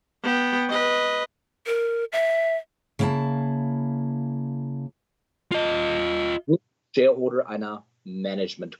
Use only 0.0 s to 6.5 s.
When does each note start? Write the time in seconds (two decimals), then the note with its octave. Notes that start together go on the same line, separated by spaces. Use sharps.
0.23 B3 G5
0.69 B4 D#5
1.67 A#4
2.12 E5
2.99 C#3 A#3 E4 F5 A5
5.52 F4 D#5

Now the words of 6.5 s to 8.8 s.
nicht Shareholder einer Management